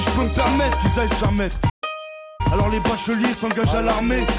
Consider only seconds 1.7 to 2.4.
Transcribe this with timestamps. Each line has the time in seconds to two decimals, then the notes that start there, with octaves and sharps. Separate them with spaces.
1.83 D#5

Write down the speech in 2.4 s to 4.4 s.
Alors les bacheliers s'engagent à l'armée.